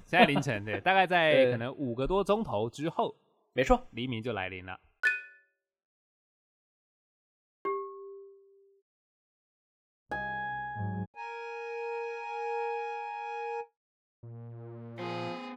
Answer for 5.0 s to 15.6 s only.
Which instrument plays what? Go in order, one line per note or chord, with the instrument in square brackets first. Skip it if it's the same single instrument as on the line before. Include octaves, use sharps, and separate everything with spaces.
[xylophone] F#6 A6 D#7
[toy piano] G4
[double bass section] C2 [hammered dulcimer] G#5
[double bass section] G#2 F#3
[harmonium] A#4 G#5
[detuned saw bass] A#2
[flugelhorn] F3 [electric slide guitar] B3 C5 [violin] G#4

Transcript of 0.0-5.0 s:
现在凌晨，对，大概在 可能五个多钟头之后，没错，黎明就来临了，